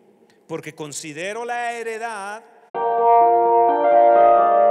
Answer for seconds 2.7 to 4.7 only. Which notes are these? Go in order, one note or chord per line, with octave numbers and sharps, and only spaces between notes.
A#3 G5
A#3
F4
A#3
D4 G5
F5
F4 G5
G#3 D#5
G#3 D5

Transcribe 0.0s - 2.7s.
porque considero la heredad